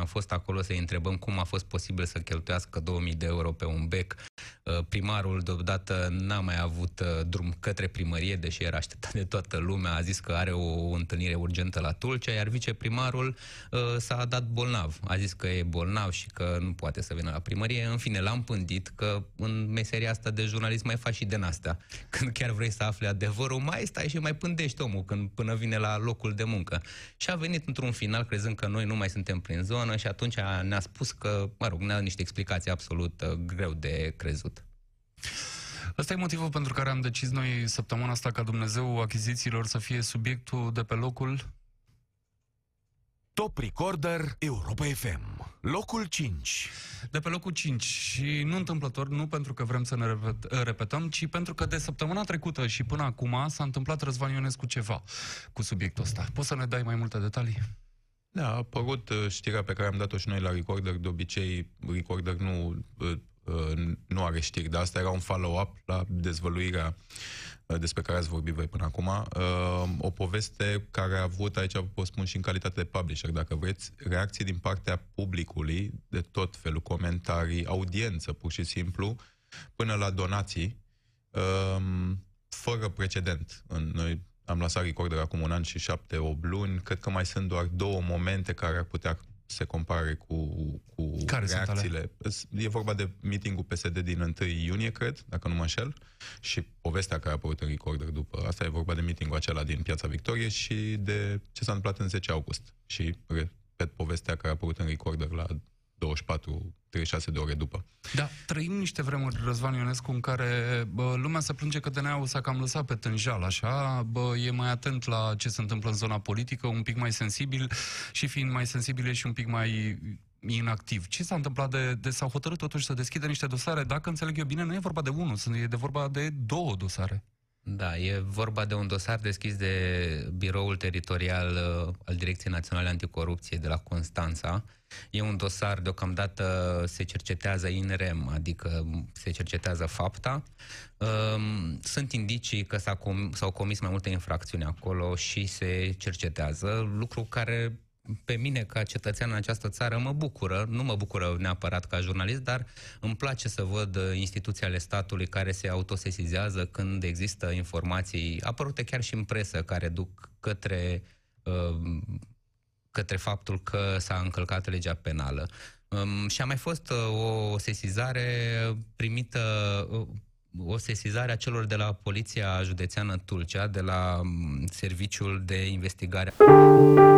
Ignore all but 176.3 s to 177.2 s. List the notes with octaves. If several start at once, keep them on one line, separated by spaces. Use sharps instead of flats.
G#4
D3 G4
D3
G4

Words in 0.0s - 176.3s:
am fost acolo să-i întrebăm cum a fost posibil să cheltuiască 2000 de euro pe un bec. Uh, primarul deodată n-a mai avut uh, drum către primărie, deși era așteptat de toată lumea, a zis că are o întâlnire urgentă la Tulcea, iar viceprimarul uh, s-a dat bolnav. A zis că e bolnav și că nu poate să vină la primărie. În fine, l-am pândit că în meseria asta de jurnalist mai faci și din astea. Când chiar vrei să afli adevărul, mai stai și mai pândești omul când până vine la locul de muncă. Și a venit într-un final crezând că noi nu mai suntem prin zonă și atunci ne-a spus că, mă rog, ne-a niște explicații absolut uh, greu de crezut. Ăsta e motivul pentru care am decis noi săptămâna asta ca Dumnezeu achizițiilor să fie subiectul de pe locul Top Recorder Europa FM. Locul 5. De pe locul 5. Și nu întâmplător, nu pentru că vrem să ne repet, repetăm, ci pentru că de săptămâna trecută și până acum s-a întâmplat Răzvan Ionescu ceva cu subiectul ăsta. Poți să ne dai mai multe detalii? Da, a apărut uh, știrea pe care am dat-o și noi la Recorder. De obicei, Recorder nu uh, Uh, nu are știri, dar asta era un follow-up la dezvăluirea uh, despre care ați vorbit voi până acum. Uh, o poveste care a avut, aici vă spun și în calitate de publisher, dacă vreți, reacții din partea publicului, de tot felul, comentarii, audiență, pur și simplu, până la donații, fără precedent. Noi am lăsat recorder acum un an și șapte, o luni, cred că mai sunt doar două momente care ar putea se compare cu, cu Care reacțiile. E vorba de meetingul PSD din 1 iunie, cred, dacă nu mă înșel, și povestea care a apărut în recorder după asta e vorba de meetingul acela din Piața Victoriei și de ce s-a întâmplat în 10 august. Și repet povestea care a apărut în recorder la 24 36 de ore după. Da, trăim niște vremuri, Răzvan Ionescu, în care bă, lumea se plânge că DNA-ul s-a cam lăsat pe tânjal, așa, bă, e mai atent la ce se întâmplă în zona politică, un pic mai sensibil și fiind mai sensibile și un pic mai inactiv. Ce s-a întâmplat de, de s-au hotărât totuși să deschidă niște dosare? Dacă înțeleg eu bine, nu e vorba de unul, e de vorba de două dosare. Da, e vorba de un dosar deschis de biroul teritorial uh, al Direcției Naționale Anticorupție de la Constanța. E un dosar, deocamdată se cercetează in rem, adică se cercetează fapta. Um, sunt indicii că s-au comis mai multe infracțiuni acolo și se cercetează, lucru care pe mine ca cetățean în această țară mă bucură, nu mă bucură neapărat ca jurnalist, dar îmi place să văd instituții ale statului care se autosesizează când există informații apărute chiar și în presă care duc către, uh, către faptul că s-a încălcat legea penală. Um, și a mai fost uh, o sesizare primită uh, o sesizare a celor de la Poliția Județeană Tulcea, de la mm, Serviciul de Investigare